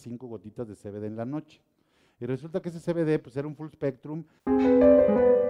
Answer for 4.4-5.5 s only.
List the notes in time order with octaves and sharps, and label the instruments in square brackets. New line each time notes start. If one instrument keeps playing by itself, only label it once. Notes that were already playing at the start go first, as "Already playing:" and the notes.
[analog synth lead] C4 [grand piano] G#4
[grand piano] B4
D5
C5
[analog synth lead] G#3
[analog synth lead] B3 [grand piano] B4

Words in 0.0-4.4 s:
cinco gotitas de CBD en la noche. Y resulta que ese CBD pues, era un full spectrum